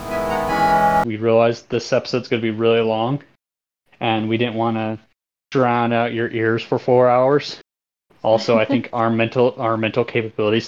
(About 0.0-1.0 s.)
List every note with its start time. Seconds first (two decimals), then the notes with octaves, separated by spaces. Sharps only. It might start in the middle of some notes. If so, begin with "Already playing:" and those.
Already playing: D#3 G#3 B3 E4
0.10 E5 G#5
0.30 F#5 A#5
0.48 E3 G#3 C#4 G#5 B5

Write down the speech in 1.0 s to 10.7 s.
we realized this episode's going to be really long, and we didn't want to drown out your ears for four hours. Also, I think our mental our mental capabilities